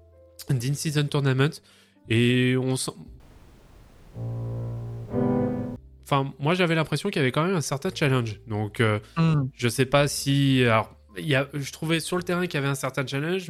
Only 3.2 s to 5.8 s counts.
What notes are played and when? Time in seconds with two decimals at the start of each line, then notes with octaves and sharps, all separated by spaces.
4.14 A#1
5.09 G#1 A2 C3 G3 B3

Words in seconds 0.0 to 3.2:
d'in-season tournament. Et on sent-